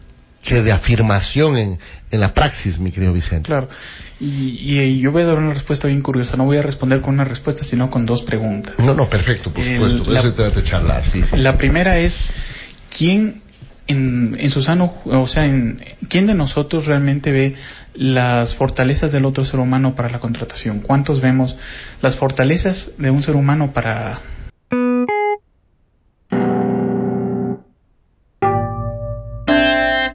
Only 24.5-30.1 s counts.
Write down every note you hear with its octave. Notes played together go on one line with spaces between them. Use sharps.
B3
G#4
F#2 B2 G3 G#3 B3
G#1 A#2 G4 D5
C4 D4 E5 G#6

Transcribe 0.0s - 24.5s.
que de afirmación en, en la praxis, mi querido Vicente. Claro. Y, y yo voy a dar una respuesta bien curiosa. No voy a responder con una respuesta, sino con dos preguntas. No, no, perfecto, por El- supuesto, la- eso te trata de charlar, sí, sí. La primera es, ¿quién en, en su sano, o sea, en, quién de nosotros realmente ve las fortalezas del otro ser humano para la contratación? ¿Cuántos vemos las fortalezas de un ser humano para